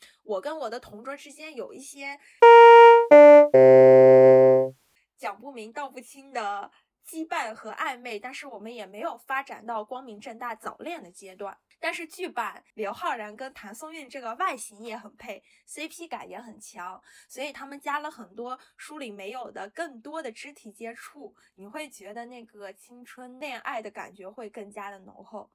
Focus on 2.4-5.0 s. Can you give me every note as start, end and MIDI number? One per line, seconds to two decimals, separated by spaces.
2.43 3.01 70
3.11 3.41 62
3.54 4.62 48